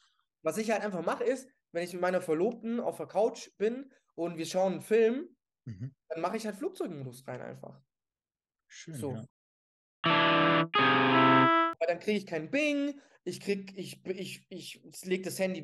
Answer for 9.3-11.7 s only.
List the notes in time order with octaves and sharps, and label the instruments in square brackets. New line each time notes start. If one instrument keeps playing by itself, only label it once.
[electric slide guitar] E3 D4
C3 G#4
[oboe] E4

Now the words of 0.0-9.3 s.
was ich halt einfach mache, ist, wenn ich mit meiner Verlobten auf der Couch bin und wir schauen einen Film, Mhm. Dann mache ich halt Flugzeugmodus rein einfach. Schön, so, ja.